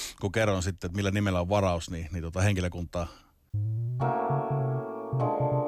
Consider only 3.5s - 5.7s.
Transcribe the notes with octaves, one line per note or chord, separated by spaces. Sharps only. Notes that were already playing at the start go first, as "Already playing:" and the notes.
G#2
A2
A#2
B2
A2 C3 F#3 A#3 C#4
C#3
C#3
C3
C3
B2 D3 F3 G#3
C3
C3